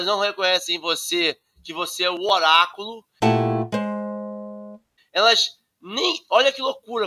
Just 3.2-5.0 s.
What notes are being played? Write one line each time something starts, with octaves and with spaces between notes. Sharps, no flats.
A#2 A3 E4 G4 F#5 A5
G#3 C5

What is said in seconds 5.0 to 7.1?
elas nem. Olha que loucura,